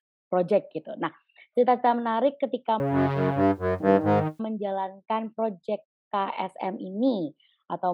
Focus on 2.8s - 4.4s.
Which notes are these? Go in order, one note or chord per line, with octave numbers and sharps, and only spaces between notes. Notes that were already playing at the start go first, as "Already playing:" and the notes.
Already playing: C#3
F#2
F#2
G2
F#2
G2 D#3
G#2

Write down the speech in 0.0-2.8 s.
project gitu. Nah, cerita-cerita menarik ketika